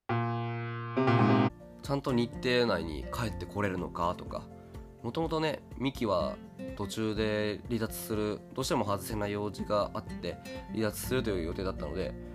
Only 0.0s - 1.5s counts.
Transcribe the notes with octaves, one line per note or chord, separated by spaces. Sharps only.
A#2
C3
A#2
G#2
C3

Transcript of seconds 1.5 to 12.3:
ちゃんと日程内に帰ってこれるのかとか。もともとねミキは途中で離脱するどうしても外せない用事があって離脱するという予定だったので